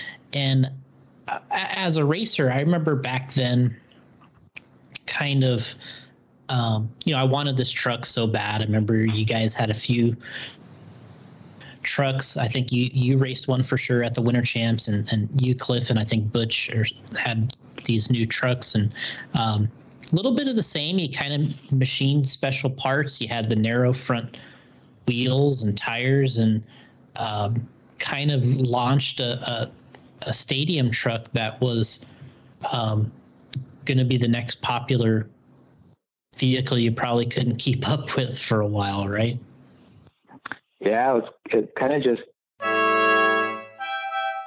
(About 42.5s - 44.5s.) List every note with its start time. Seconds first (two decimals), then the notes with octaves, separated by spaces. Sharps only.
42.62 A2 G3 C#5 E5
43.80 E5 G5
44.10 E5 G5